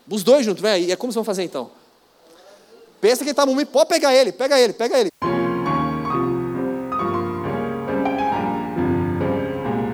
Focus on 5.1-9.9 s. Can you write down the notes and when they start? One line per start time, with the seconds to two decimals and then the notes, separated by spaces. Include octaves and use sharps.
5.22 C#2 C3 F3 A#3 C#4 C6
5.66 D#2 D#3 A#3 C#4 C#6
6.05 C#6
6.10 C2 C3 F3 D#6
6.54 C2 C3 G3 C4
6.92 D#6
6.99 G2 F3 A#3 C#6
7.14 C6
7.43 C#2 C#3 G3 A#3 C#4
7.87 C#2 C#3 G3 C4
8.05 G5
8.18 G#5
8.32 A#1 A#2 G3 A#5
8.76 G1 F2 C3 F3
9.20 C#2 C#3 G3 C4
9.64 C2 A#2 G#3